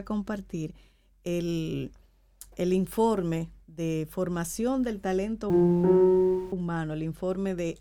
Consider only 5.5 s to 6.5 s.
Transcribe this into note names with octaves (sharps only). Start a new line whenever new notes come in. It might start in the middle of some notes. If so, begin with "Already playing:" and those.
Already playing: F3
F#3